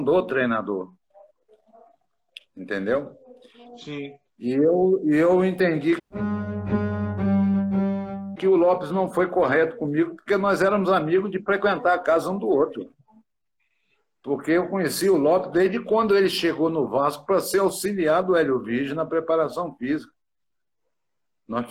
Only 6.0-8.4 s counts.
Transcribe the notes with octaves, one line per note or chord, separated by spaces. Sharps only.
G2 G#3
G#3
G3
G3